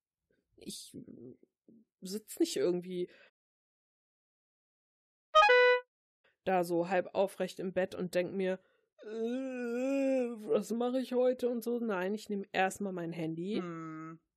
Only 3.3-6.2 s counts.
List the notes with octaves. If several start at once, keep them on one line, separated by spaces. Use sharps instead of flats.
D#5
G#5
B4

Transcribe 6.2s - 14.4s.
da so halb aufrecht im Bett und denk mir, äh, was mache ich heute und so. Nein, ich nehme erstmal mein Handy Hm.